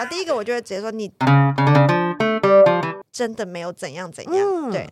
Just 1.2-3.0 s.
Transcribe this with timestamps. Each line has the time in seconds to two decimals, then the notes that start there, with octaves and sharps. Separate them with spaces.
1.21 C3
1.27 C#3
1.58 C#3
1.67 D3
1.75 C#3
1.89 F3
2.20 A3
2.43 G3
2.66 F3
2.83 E3